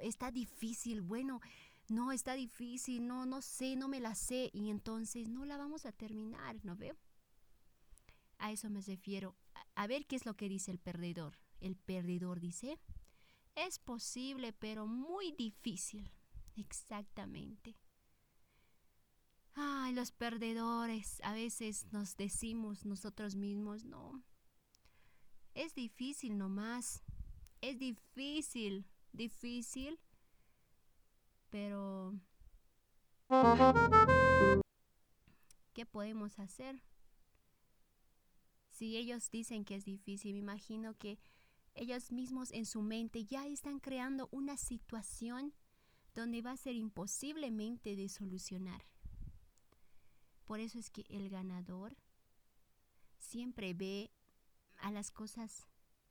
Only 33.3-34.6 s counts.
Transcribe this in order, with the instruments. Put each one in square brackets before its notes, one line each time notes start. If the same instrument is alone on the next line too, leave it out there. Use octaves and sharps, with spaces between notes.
[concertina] C4
[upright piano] E2 [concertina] A#3
[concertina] C4
[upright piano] F1 [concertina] A#4
[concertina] A4
[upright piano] F1 [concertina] C5
[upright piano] G3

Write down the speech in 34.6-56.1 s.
¿qué podemos hacer? Si ellos dicen que es difícil, me imagino que ellos mismos en su mente ya están creando una situación donde va a ser imposiblemente de solucionar. Por eso es que el ganador siempre ve a las cosas